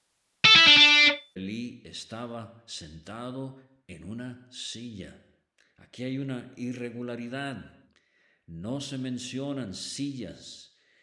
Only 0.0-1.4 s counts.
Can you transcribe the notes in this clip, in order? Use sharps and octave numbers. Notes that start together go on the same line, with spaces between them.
A4
E4
D4
D4